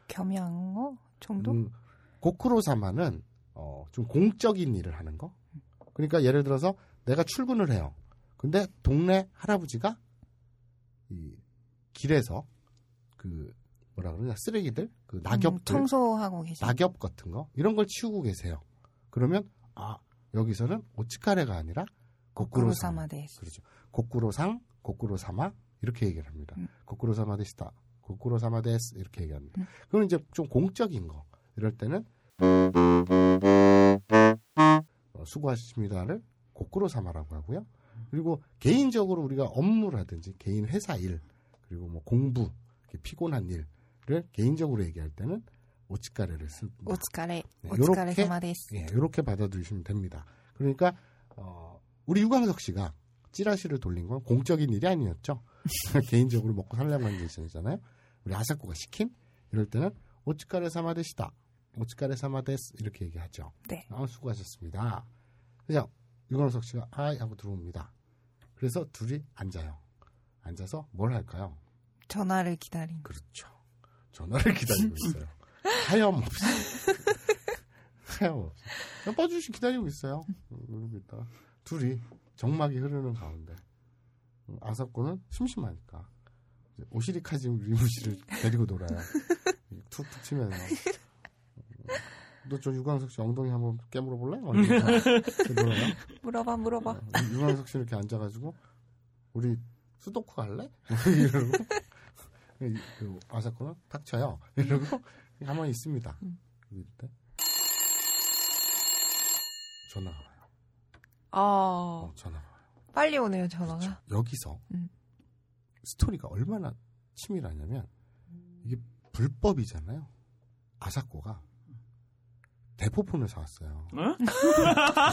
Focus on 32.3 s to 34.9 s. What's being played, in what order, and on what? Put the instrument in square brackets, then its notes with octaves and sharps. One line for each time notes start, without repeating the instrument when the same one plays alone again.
[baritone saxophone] F#2
F2
F#2
G2
A2
D#3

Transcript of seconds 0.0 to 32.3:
겸양어 정도? 음, 고쿠로사마는 어, 좀 공적인 일을 하는 거. 그러니까 예를 들어서 내가 출근을 해요. 근데 동네 할아버지가 이 길에서 그 뭐라 그러냐 쓰레기들 그 낙엽들 음, 청소하고 계시. 낙엽 같은 거 이런 걸 치우고 계세요. 그러면 아 여기서는 오츠카레가 아니라 고쿠로사마 데스. 그렇죠. 고쿠로상, 고쿠로사마 이렇게 얘기를 합니다. 고쿠로사마 데시다, 고쿠로사마 데스 이렇게 얘기합니다. 그건 이제 좀 공적인 거 이럴 때는